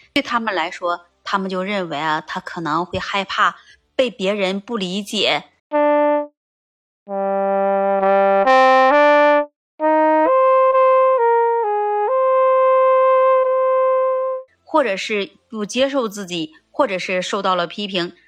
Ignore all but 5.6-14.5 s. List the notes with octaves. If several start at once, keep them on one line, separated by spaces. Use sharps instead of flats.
D4
G3
G3
C4
D4
D#4
C5
C5
A#4
G#4
C5
C5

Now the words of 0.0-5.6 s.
对他们来说，他们就认为啊，他可能会害怕。被别人不理解，